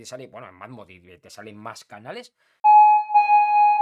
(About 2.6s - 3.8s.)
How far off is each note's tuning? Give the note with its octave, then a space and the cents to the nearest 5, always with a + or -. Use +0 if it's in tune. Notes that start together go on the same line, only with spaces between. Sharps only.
G#5 +30
G#5 +0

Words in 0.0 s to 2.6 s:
sale, bueno, en y te salen más canales,